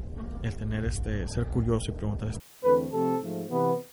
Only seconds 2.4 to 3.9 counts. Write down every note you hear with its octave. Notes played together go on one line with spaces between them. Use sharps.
E2 D3 A3 C4 B4
C3 F3 A3 C4 A4
G#2 F3 A3
C3 E3 B3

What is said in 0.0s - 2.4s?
el tener este ser curioso y preguntar ese